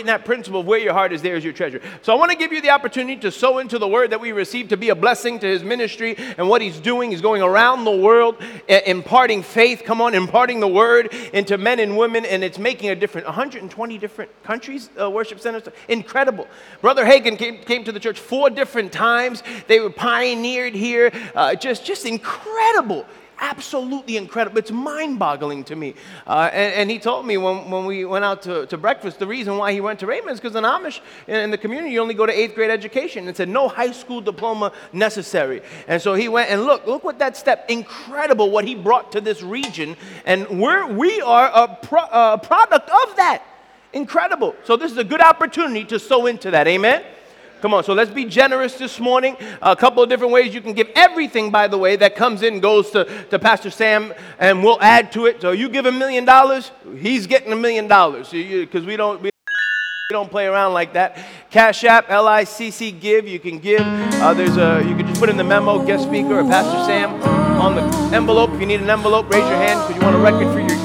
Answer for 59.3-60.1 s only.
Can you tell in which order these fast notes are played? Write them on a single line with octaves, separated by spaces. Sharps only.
G#6 F#7 F#6 A6 F7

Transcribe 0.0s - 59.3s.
in that principle of where your heart is, there is your treasure. So I want to give you the opportunity to sow into the word that we received to be a blessing to his ministry and what he's doing. He's going around the world imparting faith, come on, imparting the word into men and women, and it's making a difference. 120 different countries, uh, worship centers. Incredible. Brother Hagin came, came to the church four different times. They were pioneered here. Uh, just, just incredible. absolutely incredible. It's mind boggling to me. Uh, and, and, he told me when, when we went out to, to breakfast, the reason why he went to Rhema is because in Amish, in, in, the community, you only go to eighth grade education. And said, no high school diploma necessary. And so he went and look, look what that step, incredible what he brought to this region. And we're, we are a, pro, a product of that. Incredible. So this is a good opportunity to sow into that. Amen. Come on, so let's be generous this morning. A couple of different ways you can give. Everything, by the way, that comes in goes to, to Pastor Sam, and we'll add to it. So you give a million dollars, he's getting a million dollars because we don't we